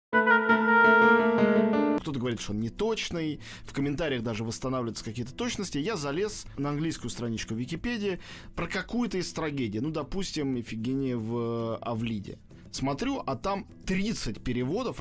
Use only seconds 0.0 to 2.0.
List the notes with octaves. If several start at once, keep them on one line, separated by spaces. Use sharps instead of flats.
A3 B4
B4
A#4
A3 A#4
A#4
A3
A#3
A3
G#3
A3
D4